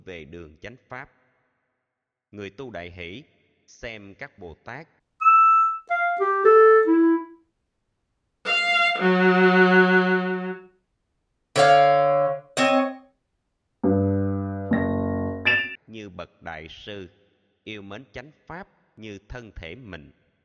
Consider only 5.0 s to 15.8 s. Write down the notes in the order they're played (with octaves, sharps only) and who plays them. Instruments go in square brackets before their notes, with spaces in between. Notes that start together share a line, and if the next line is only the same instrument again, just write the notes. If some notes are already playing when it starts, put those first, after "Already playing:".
[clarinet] E6
F5
G4
A4
E4
[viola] F5
F#3
[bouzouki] D3 C#5 F5
C4 C#5 D#5
[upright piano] G2
F#1 A#6
A6 D7 E7 F7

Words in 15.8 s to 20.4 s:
như bậc đại sư, yêu mến chánh pháp như thân thể mình